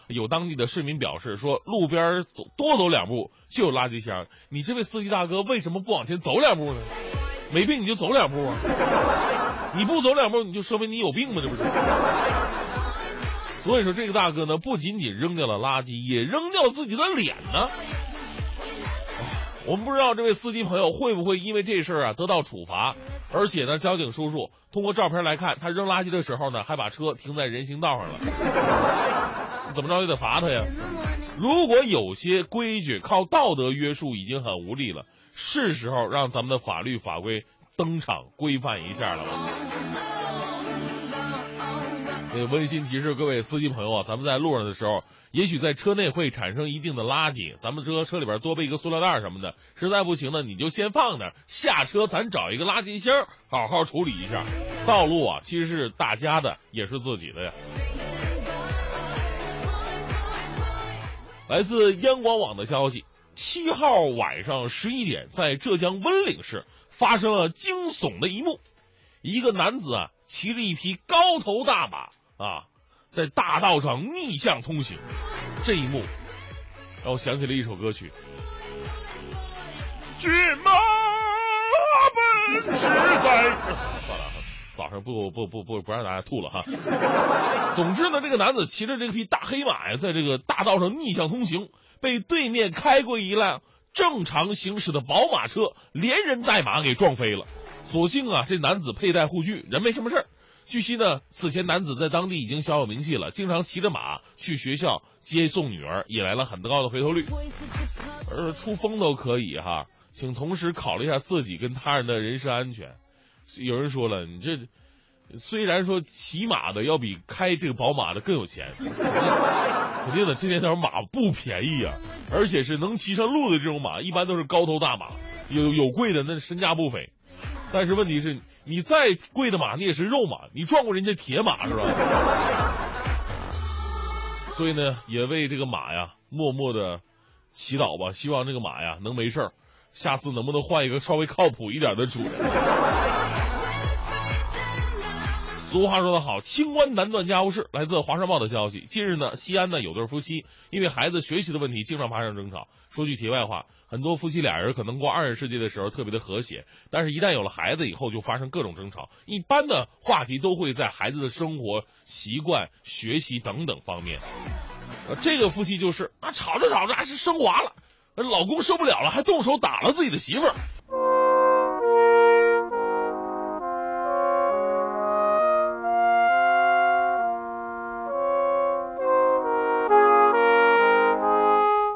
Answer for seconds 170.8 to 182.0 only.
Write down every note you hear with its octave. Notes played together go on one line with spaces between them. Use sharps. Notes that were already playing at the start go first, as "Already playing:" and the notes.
A#3 D#4 F#4 C5
A#3 F4 A#4
G#3 C4 D#4 F#4 A#4
C4 F4
C#5
G#3 C#4 F#4
D#5
A#3 F4
F5
C4 F#4
A#3 F4
C4 F4 C#5
C4 D#4 F#4 C5
A#4
A#3 C#4 F4 G#4
A#4
G#3 C4 D#4
G#4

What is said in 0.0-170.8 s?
有当地的市民表示说：“路边多走两步就有垃圾箱，你这位司机大哥为什么不往前走两步呢？没病你就走两步啊！你不走两步，你就说明你有病吗？这不是？”所以说，这个大哥呢，不仅仅扔掉了垃圾，也扔掉自己的脸呢。我们不知道这位司机朋友会不会因为这事儿啊得到处罚，而且呢，交警叔叔通过照片来看，他扔垃圾的时候呢，还把车停在人行道上了，怎么着也得罚他呀。如果有些规矩靠道德约束已经很无力了，是时候让咱们的法律法规登场规范一下了温馨提示各位司机朋友啊，咱们在路上的时候，也许在车内会产生一定的垃圾，咱们车车里边多备一个塑料袋什么的，实在不行呢，你就先放那，下车咱找一个垃圾箱，好好处理一下。道路啊，其实是大家的，也是自己的呀。来自央广网的消息，七号晚上十一点，在浙江温岭市发生了惊悚的一幕，一个男子啊，骑着一匹高头大马。啊，在大道上逆向通行，这一幕让我想起了一首歌曲：骏马奔驰在。算了，早上不不不不不让大家吐了哈。总之呢，这个男子骑着这匹大黑马呀，在这个大道上逆向通行，被对面开过一辆正常行驶的宝马车连人带马给撞飞了。所幸啊，这男子佩戴护具，人没什么事儿。据悉呢，此前男子在当地已经小有名气了，经常骑着马去学校接送女儿，引来了很高的回头率。而出风都可以哈，请同时考虑一下自己跟他人的人身安全。有人说了，你这虽然说骑马的要比开这个宝马的更有钱，肯定的，这两条马不便宜啊，而且是能骑上路的这种马，一般都是高头大马，有有贵的那身价不菲。但是问题是，你再贵的马，你也是肉马，你撞过人家铁马 是吧？所以呢，也为这个马呀默默的祈祷吧，希望这个马呀能没事儿，下次能不能换一个稍微靠谱一点的主人？俗话说得好，清官难断家务事。来自《华商报》的消息，近日呢，西安呢有对夫妻因为孩子学习的问题经常发生争吵。说句题外话，很多夫妻俩人可能过二人世界的时候特别的和谐，但是一旦有了孩子以后就发生各种争吵。一般的话题都会在孩子的生活习惯、学习等等方面。呃，这个夫妻就是啊，吵着吵着还是升华了，老公受不了了，还动手打了自己的媳妇儿，